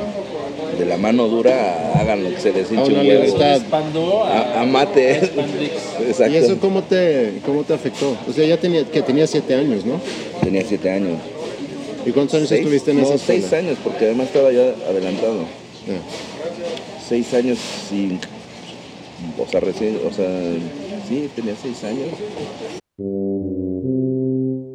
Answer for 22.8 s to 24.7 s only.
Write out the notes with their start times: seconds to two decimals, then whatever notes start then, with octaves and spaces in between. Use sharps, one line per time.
22.99 G2
23.41 F#2
23.83 C3